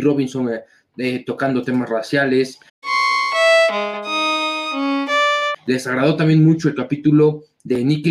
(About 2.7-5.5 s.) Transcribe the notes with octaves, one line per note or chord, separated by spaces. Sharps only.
C6 C#6
E5
G#3
D#4 D#6
C#4
D5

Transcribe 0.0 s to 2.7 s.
Robinson eh, tocando temas raciales,